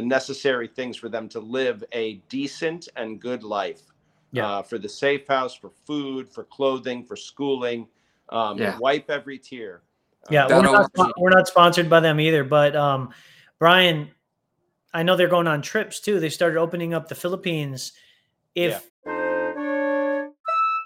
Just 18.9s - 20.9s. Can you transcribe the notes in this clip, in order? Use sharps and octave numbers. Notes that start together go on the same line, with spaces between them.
F2 D4 D#4 C5
D4 C#5
E6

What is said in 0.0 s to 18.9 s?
necessary things for them to live a decent and good life. Yeah. Uh, for the safe house, for food, for clothing, for schooling. Um, Yeah. Wipe every tear. yeah. Uh, We're not, over- we're not sponsored by them either, but um, Brian, I know they're going on trips too. They started opening up the Philippines. If